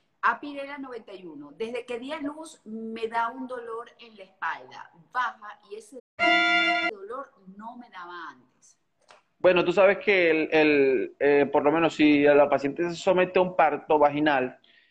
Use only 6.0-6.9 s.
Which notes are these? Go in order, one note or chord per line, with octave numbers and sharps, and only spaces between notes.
E4 F5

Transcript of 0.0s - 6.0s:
Apirela 91. Desde que di a luz me da un dolor en la espalda, baja, y ese